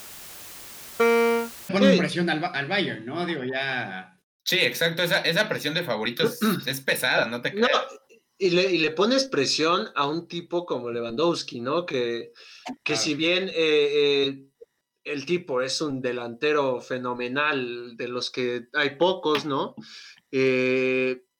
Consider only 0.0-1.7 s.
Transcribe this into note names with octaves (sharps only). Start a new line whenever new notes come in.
A#3